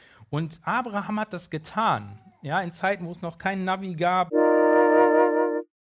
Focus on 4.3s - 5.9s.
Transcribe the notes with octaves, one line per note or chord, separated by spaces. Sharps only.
D#4 F4 A#4 D5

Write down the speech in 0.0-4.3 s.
Und Abraham hat das getan. Ja, in Zeiten, wo es noch kein Navi gab,